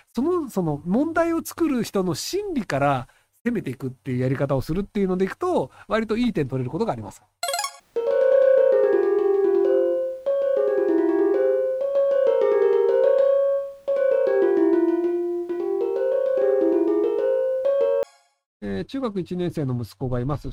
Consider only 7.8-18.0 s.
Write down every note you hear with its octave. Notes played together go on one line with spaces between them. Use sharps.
A#4
C#5
C5
C5
C#5
C5
A#4
G#4
G4
F4
G#4
G4
G4
F4
F4
C5
C#5
C5
G#4
G4
F4
E4
F4
G4
G#4
C5
C#5
C#5
C5
A#4
G#4
G4
A#4
A#4
C5
C#5
C#5
C#5
C5
A#4
G4
F4
E4
F4
F4
F4
F4
G4
A#4
C5
C#5
C5
G4
G#4
E4
F4
G#4
A#4
C5
C#5
A#4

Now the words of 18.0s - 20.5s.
えー、中学1年生の息子がいます。